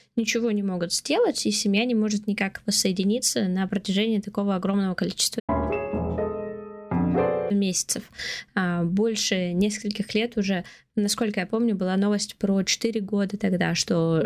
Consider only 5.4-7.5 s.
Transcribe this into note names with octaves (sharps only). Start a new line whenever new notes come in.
D#1 D2 C#4 E5 B5 C6
G#4 C#5 E7
E1 A#1
G#3 A4 D#5
F2 B2 D3
F#4 G#4 A4 B4 C5 D5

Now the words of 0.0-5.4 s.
ничего не могут сделать, и семья не может никак воссоединиться на протяжении такого огромного количества